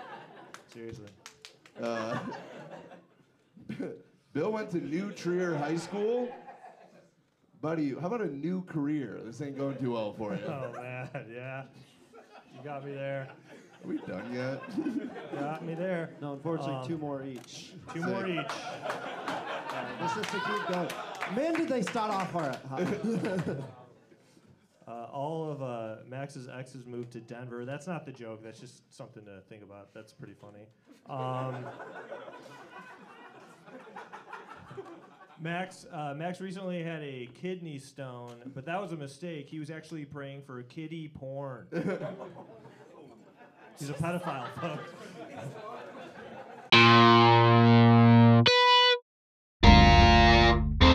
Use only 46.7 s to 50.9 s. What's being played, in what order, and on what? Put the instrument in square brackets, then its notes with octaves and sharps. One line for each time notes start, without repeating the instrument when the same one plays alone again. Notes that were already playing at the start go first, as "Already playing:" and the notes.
[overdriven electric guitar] A#2
B4
[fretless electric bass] F#1 D2 [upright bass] G#3 C4 [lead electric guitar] F4 A#4
[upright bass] D3 A3
[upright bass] D#2 D3 [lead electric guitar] A2 C4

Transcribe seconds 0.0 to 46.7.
Seriously. Bill went to New Trier High School. Buddy, how about a new career? This ain't going too well for you. Oh man, yeah. You got me there. Are we done yet? Got me there. No, unfortunately, Um, two more each. Two more each. This is to keep going. Man, did they start off hard. Uh, all of uh, Max's exes moved to Denver. That's not the joke. That's just something to think about. That's pretty funny. Um, Max uh, Max recently had a kidney stone, but that was a mistake. He was actually praying for kitty porn. He's a pedophile, folks.